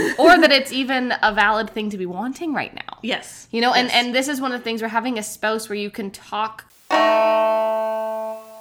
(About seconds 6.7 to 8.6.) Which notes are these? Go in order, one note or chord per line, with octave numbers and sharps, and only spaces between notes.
A3 D#4 F#4